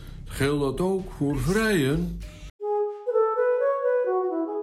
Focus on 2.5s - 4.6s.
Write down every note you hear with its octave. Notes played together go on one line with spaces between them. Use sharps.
G#4
B4
A4
B4
C#5
B4
F#4
F#4
E4
G#4